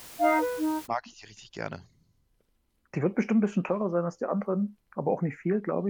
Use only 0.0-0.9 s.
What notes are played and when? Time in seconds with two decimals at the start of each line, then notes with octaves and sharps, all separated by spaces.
0.20 D#4 F5
0.39 B4
0.58 D#4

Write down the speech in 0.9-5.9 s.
mag ich die richtig gerne. die wird bestimmt ein bisschen teurer sein als die anderen, aber auch nicht viel, glaube